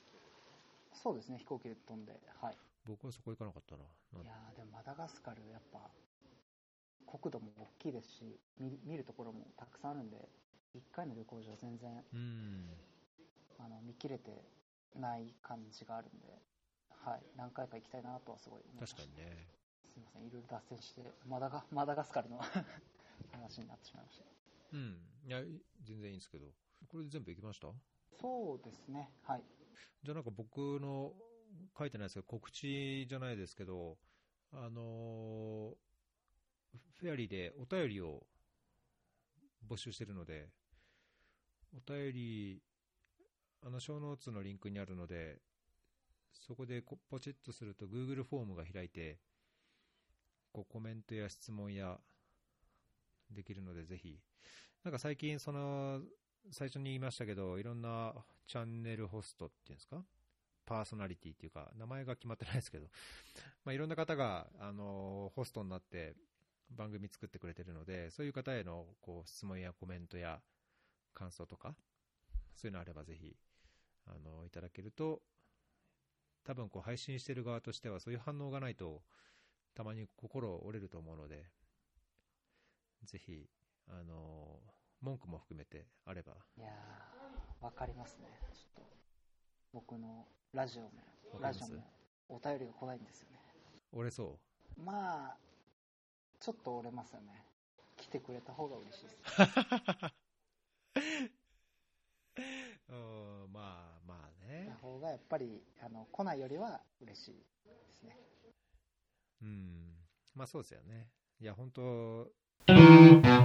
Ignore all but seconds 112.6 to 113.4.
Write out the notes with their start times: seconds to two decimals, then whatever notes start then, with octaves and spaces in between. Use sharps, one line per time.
112.69 F#3
112.76 D#3 E3
113.24 B2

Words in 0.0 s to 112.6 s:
そうですね飛行機で飛んではい。僕はそこ行かなかったな。いやーでもマダガスカルやっぱ国土も大きいですし見見るところもたくさんあるんで 1回の旅行じゃ全然うん。あの見切れてない感じがあるんで、はい、何回か行きたいなとはすごい思いました確かにね。すみませんいろいろ脱線してマダガマダガスカルの話になってしまいました。うん。いやい全然いいんですけどこれで全部行きました？そうですね。はい。じゃあなんか僕の書いてないですけど告知じゃないですけどあのーフェアリーでお便りを募集してるのでお便りあの小ノーツのリンクにあるので そこでこポチッとすると Google フォームが開いて こうコメントや質問やできるのでぜひ。なんか最近その最初に言いましたけどいろんなチャンネルホストっていうんですか？パーソナリティっていうか名前が決まってないですけど、まあ、いろんな方があのホストになって番組作ってくれてるのでそういう方へのこう質問やコメントや感想とかそういうのあればぜひあのいただけると多分こう配信してる側としてはそういう反応がないとたまに心折れると思うのでぜひあの文句も含めてあればいやーわかりますねちょっと僕のラジオもラジオもお便りが来ないんですよね折れそまあちょっと折れますよね来ててくれた方が嬉しいです。うん、まあまあねた。方がやっぱりあの来ないよりは嬉しいですね。うん。まあそうですよね。いや、本当